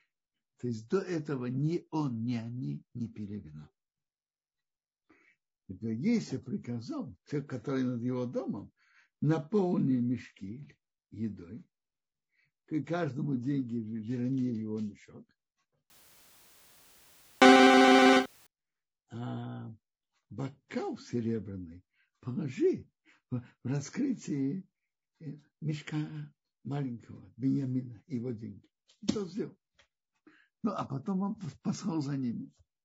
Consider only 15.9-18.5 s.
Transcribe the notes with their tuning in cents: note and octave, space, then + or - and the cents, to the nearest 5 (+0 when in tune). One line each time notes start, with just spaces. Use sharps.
C4 +0 G4 +0 F#5 +10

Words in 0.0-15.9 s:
То есть до этого ни он, ни они не пили вино. Если приказал, человек, который над его домом, наполни мешки едой, к каждому деньги верни его мешок,